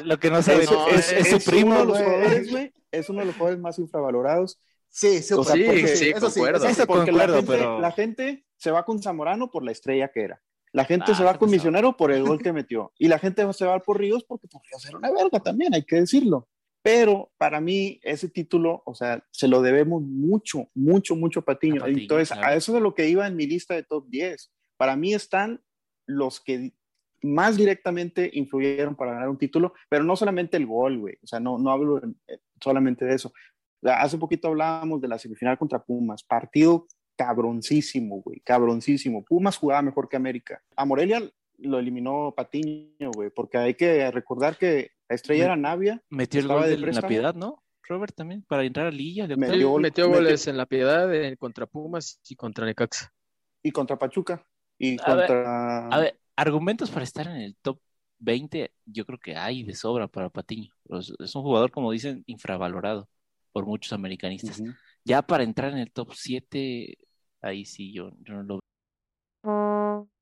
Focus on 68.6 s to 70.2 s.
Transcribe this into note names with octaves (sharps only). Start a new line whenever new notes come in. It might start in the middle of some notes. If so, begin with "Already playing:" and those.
G#3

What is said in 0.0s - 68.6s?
Eh, Lo que no sabe No, es, es su uno primo, de los güey. jugadores, güey. Es uno de los jugadores más infravalorados. Sí, sí, O sea, Sí, porque- sí, eso sí, concuerdo. eso sí. Eso Porque concuerdo, la, gente, pero- la gente se va con Zamorano por la estrella que era. La gente Ah, se va con pues, Misionero por el gol que metió. Y la gente se va por Ríos porque por Ríos era una verga también, hay que decirlo. Pero para mí, ese título, o sea, se lo debemos mucho, mucho, mucho a Patiño. A Patiño, Entonces, claro. a eso es de lo que iba en mi lista de top 10. Para mí están los que más directamente influyeron para ganar un título, pero no solamente el gol, güey. O sea, no, no hablo eh, solamente de eso. Hace poquito hablábamos de la semifinal contra Pumas, partido cabroncísimo, güey, cabroncísimo. Pumas jugaba mejor que América. A Morelia lo eliminó Patiño, güey, porque hay que recordar que la estrella era Navia, Metió el gol de de la piedad, ¿no? Robert también, para entrar a Lilla. de Metió gol- metió metió- goles en la piedad en contra Pumas y contra Necaxa. y contra Pachuca, y A ver, contra... A ver, argumentos para estar en el top 20, yo creo que hay de sobra para Patiño. Es un jugador, como dicen, infravalorado por muchos americanistas. Ya para entrar en el top 7, ahí sí yo, yo no lo veo.